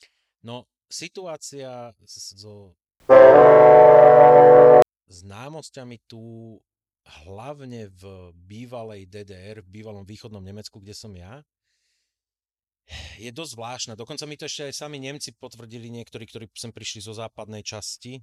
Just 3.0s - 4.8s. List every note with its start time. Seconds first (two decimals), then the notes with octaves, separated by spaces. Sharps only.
3.10 A2 C3
3.33 B2 D3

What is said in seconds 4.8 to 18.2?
známosťami tu hlavne v bývalej DDR, v bývalom východnom Nemecku, kde som ja, je dosť zvláštna. Dokonca mi to ešte aj sami Nemci potvrdili niektorí, ktorí sem prišli zo západnej časti,